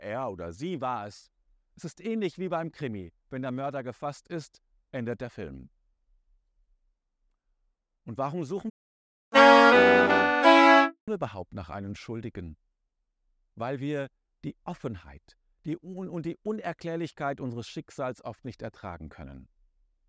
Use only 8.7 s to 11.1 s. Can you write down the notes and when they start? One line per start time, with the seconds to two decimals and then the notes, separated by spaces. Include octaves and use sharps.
9.35 A#3 C#4
9.71 F#2 E3 G3 B3
10.08 B3 D4
10.43 C#4 E4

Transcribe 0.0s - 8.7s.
er oder sie war es. Es ist ähnlich wie beim Krimi. Wenn der Mörder gefasst ist, endet der Film. Und warum suchen